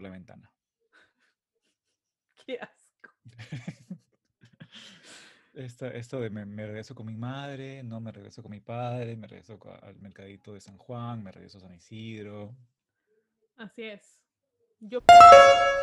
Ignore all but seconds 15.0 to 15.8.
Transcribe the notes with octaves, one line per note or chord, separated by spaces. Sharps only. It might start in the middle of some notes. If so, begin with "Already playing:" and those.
F5
E6
C#5